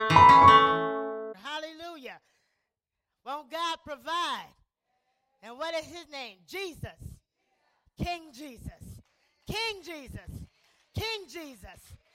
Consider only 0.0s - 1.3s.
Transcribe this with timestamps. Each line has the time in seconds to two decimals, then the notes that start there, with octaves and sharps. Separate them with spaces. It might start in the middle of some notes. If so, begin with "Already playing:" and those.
Already playing: A3
0.10 E3
0.16 B5
0.29 C#4
0.42 C#6
0.48 A3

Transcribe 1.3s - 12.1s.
Hallelujah. Won't God provide? And what is his name? Jesus. King Jesus. King Jesus. King Jesus.